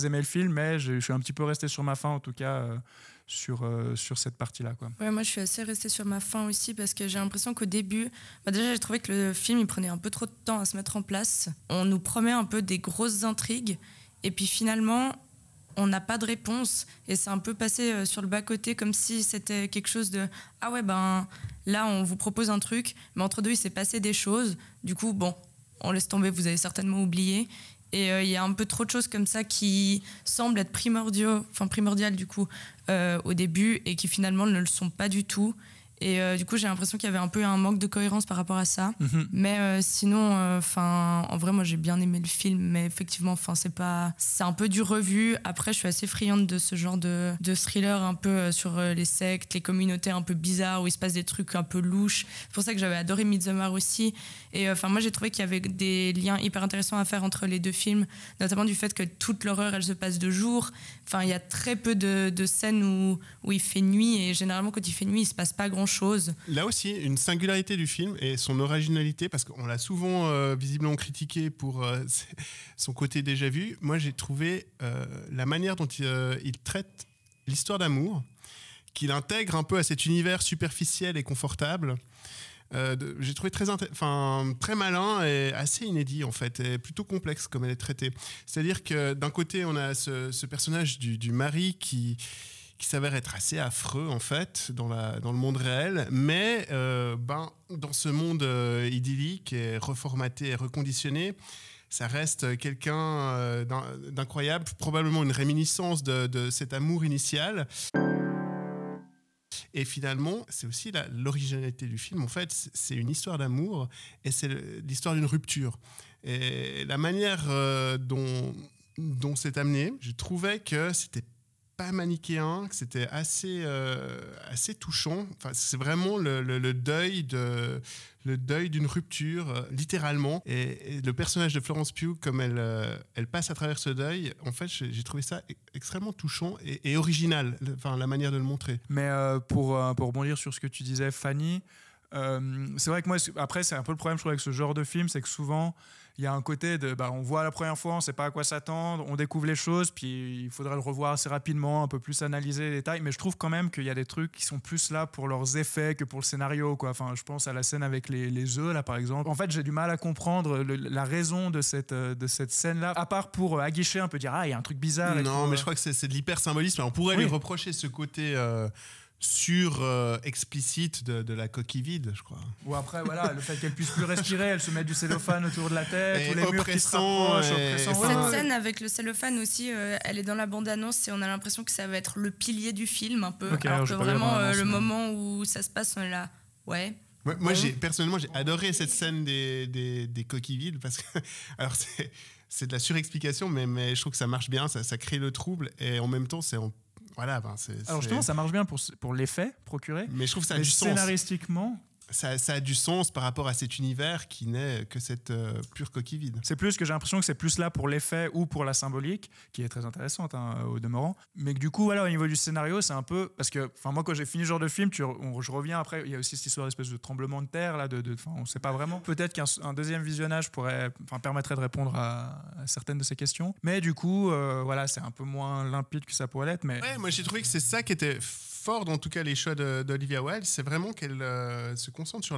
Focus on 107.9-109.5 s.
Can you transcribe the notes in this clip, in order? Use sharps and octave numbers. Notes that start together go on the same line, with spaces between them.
D3 F#3 C4 E4 G6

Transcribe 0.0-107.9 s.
aimer le film mais je suis un petit peu resté sur ma fin en tout cas euh, sur, sur cette partie là quoi moi je suis assez restée sur ma fin aussi parce que j'ai l'impression qu'au début, bah déjà j'ai trouvé que le film il prenait un peu trop de temps à se mettre en place. On nous promet un peu des grosses intrigues et puis finalement on n'a pas de réponse. Et c'est un peu passé euh, sur le bas côté comme si c'était quelque chose de ah ouais ben là on vous propose un truc. Mais entre deux il s'est passé des choses. Du coup bon on laisse tomber vous avez certainement oublié. Et euh, il y a un peu trop de choses comme ça qui semblent être primordiaux, enfin primordiales du coup euh, au début et qui finalement ne le sont pas du tout. Et euh, du coup, j'ai l'impression qu'il y avait un peu un manque de cohérence par rapport à ça. Mais euh, sinon, enfin, en vrai, moi, j'ai bien aimé le film, mais effectivement, enfin, c'est pas, c'est un peu du revu. Après, je suis assez friande de ce genre de, de thriller un peu euh, sur euh, les sectes, les communautés un peu bizarres où il se passe des trucs un peu louches. C'est pour ça que j'avais adoré Midsommar aussi. Et euh, enfin, moi, j'ai trouvé qu'il y avait des liens hyper intéressants à faire entre les deux films, notamment du fait que toute l'horreur, elle se passe de jour. Enfin, il y a très peu de, de scènes où, où il fait nuit et généralement, quand il fait nuit, il se passe pas grand Là aussi, une singularité du film et son originalité, parce qu'on l'a souvent euh, visiblement critiqué pour euh, son côté déjà vu. Moi, j'ai trouvé euh, la manière dont il, traite l'histoire d'amour, qu'il intègre un peu à cet univers superficiel et confortable. J'ai trouvé très, malin et assez inédit en fait, et plutôt complexe comme elle est traitée. C'est-à-dire que d'un côté, on a ce, personnage du mari qui, qui s'avère être assez affreux en fait dans, la, dans le monde réel, mais euh, ben, dans ce monde euh, idyllique et reformaté et reconditionné, ça reste quelqu'un euh, d'in- d'incroyable, probablement une réminiscence de, cet amour initial.